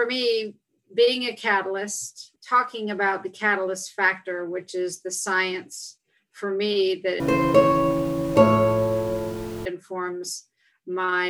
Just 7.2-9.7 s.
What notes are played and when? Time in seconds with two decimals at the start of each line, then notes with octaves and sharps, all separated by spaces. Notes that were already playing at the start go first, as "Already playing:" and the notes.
Already playing: D#2 C#3 E3
7.28 C5
7.54 C#5
8.36 A2 F3 C#5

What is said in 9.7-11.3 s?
informs my